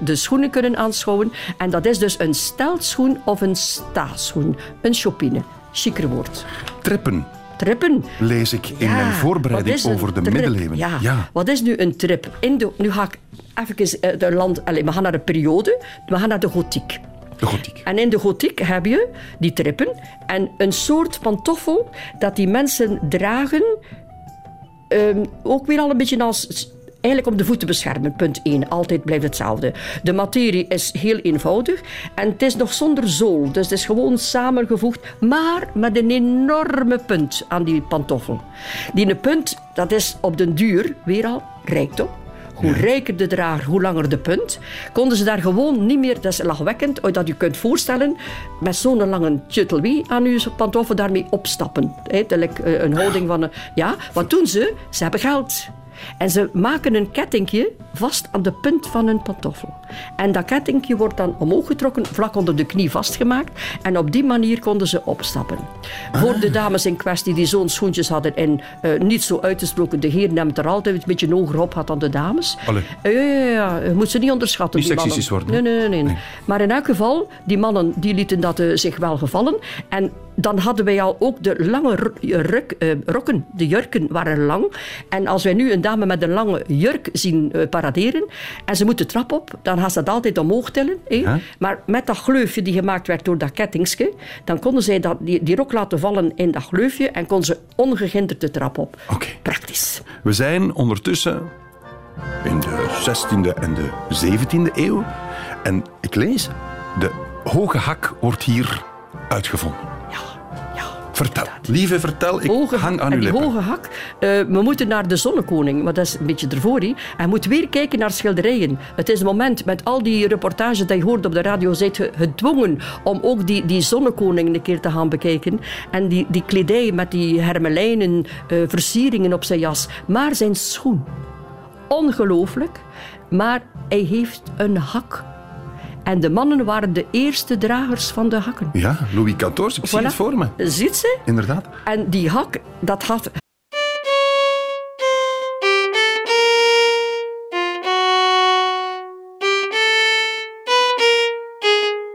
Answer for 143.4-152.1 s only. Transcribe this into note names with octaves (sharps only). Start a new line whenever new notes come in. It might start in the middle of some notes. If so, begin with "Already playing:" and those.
D5
C#5
C5
G4
A4
A#4
F4
F#4
G4
A4
B4
A#4
G#4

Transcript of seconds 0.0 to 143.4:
de schoenen kunnen aanschouwen. En dat is dus een steltschoen of een staaschoen. Een chopine. Chiquer woord. Trippen Trippen. lees ik in Ja, mijn voorbereiding over de trip? middeleeuwen. Ja. Wat is nu een trip? In de, nu ga ik even eh, de land... Allez, we gaan naar de periode. We gaan naar de gotiek. De gotiek. En in de gotiek heb je die trippen en een soort pantoffel dat die mensen dragen, ehm, ook weer al een beetje als... Eigenlijk om de voeten beschermen, punt 1. Altijd blijft hetzelfde. De materie is heel eenvoudig en het is nog zonder zool. Dus het is gewoon samengevoegd, maar met een enorme punt aan die pantoffel. Die punt, dat is op den duur weer al rijkdom. Hoe rijker de drager, hoe langer de punt. Konden ze daar gewoon niet meer, dat is lachwekkend, dat je kunt voorstellen, met zo'n lange tjuttelwie aan uw pantoffel daarmee opstappen. Like, eh, een houding van een... Ja, wat doen ze? Ze hebben geld. En ze maken een kettingje vast aan de punt van hun pantoffel. En dat kettingje wordt dan omhoog getrokken, vlak onder de knie vastgemaakt. En op die manier konden ze opstappen. Voor de dames in kwestie die zo'n schoentjes hadden en eh, niet zo uitgesproken, de heer neemt er altijd een beetje hoger op had dan de dames. Eh, ja, ja, ja, je moet ze niet onderschatten. Niet seksistisch worden, Nee, nee, nee, nee. Maar in elk geval, die mannen die lieten dat eh, zich wel gevallen. En dan hadden wij al ook de lange ru- ruk, rokken. De jurken waren lang. En als wij nu een dame met een lange jurk zien eh, paraderen en ze moet de trap op, dan gaat ze dat altijd omhoog tillen. hè. Maar met dat gleufje die gemaakt werd door dat kettingske, dan konden zij dat, die, die rok laten vallen in dat gleufje en kon ze ongehinderd de trap op. Oké. Praktisch. We zijn ondertussen in de 16e en de 17e eeuw. En ik lees, de hoge hak wordt hier uitgevonden. Vertel, lieve, vertel. Ik Hoge hang aan uw die lippen. hoge hak. eh, we moeten naar de Zonnekoning, maar dat is een beetje ervoor. En je moet weer kijken naar schilderijen. Het is het moment, met al die reportages die je hoort op de radio, zijt je gedwongen om ook die, die Zonnekoning een keer te gaan bekijken. En die, die kledij met die hermelijnen, eh, versieringen op zijn jas. Maar zijn schoen. Ongelooflijk. Maar hij heeft een hak. En de mannen waren de eerste dragers van de hakken. Ja, Louis XIV, ik zie Voilà. het voor me. Ziet ze? Inderdaad. En die hak, dat had...